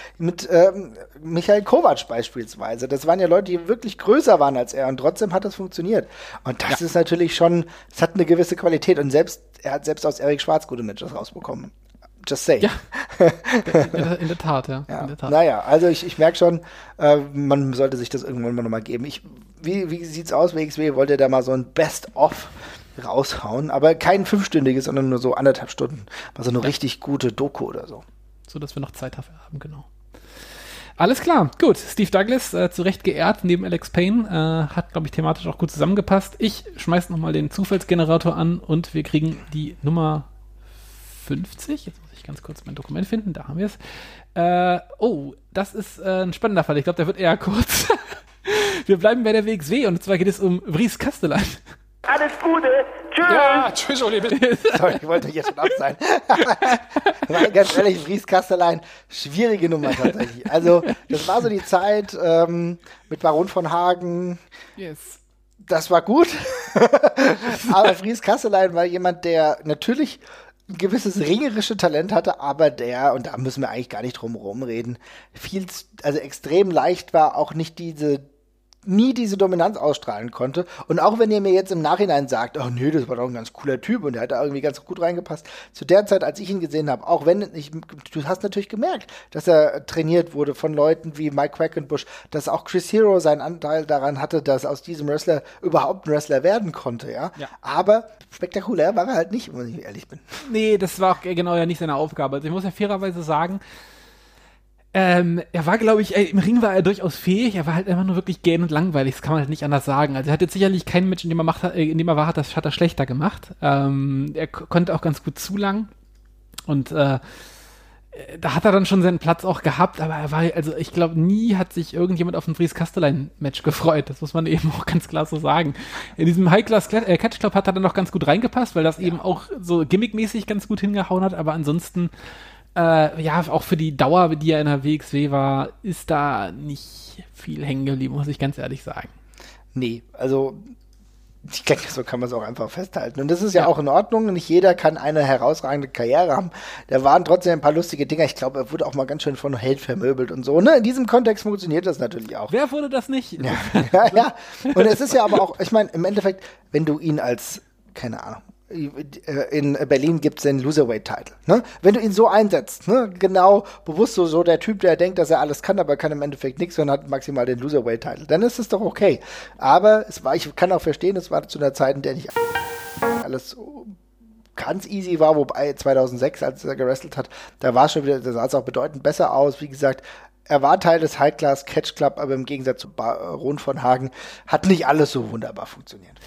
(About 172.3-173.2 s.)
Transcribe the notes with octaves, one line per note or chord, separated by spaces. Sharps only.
A#4
G5 A#5
A#3 C#4